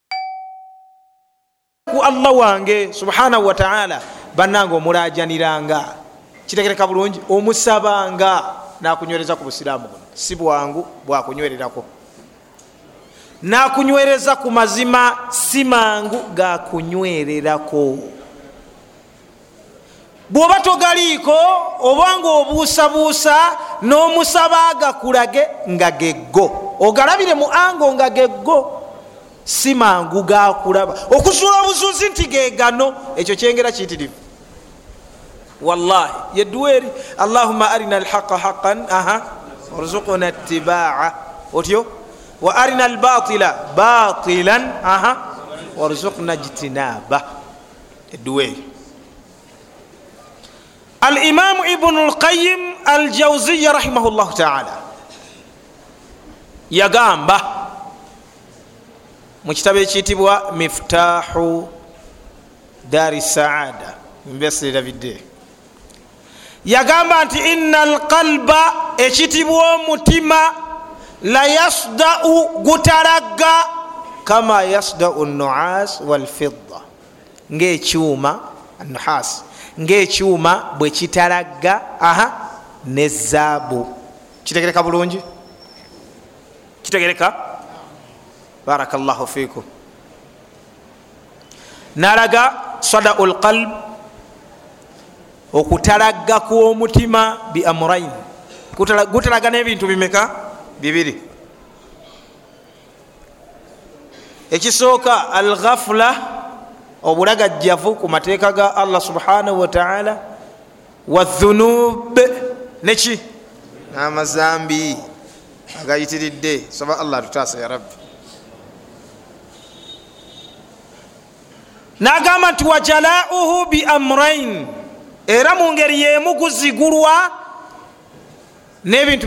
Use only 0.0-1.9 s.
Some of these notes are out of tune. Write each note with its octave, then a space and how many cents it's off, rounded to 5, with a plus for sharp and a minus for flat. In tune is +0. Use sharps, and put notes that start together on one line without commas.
F#5 +40